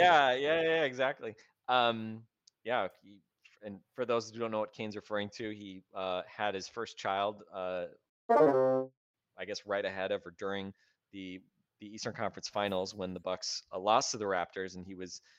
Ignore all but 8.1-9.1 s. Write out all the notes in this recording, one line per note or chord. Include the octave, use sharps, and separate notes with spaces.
A#3
D4
D#3
C#3
C3